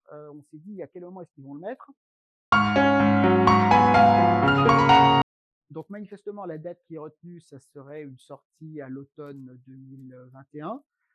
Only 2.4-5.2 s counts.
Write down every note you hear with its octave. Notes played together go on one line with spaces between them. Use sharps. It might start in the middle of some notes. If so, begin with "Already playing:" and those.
G#2 C#6 F6
C#4
G#2
F#3
G#2 A#5 C#6
B3 G#5 B5
G#2 F5 G#5
F3
C#3
F6
D#6
A#3 C#6
B5
C#3 F#5 A#5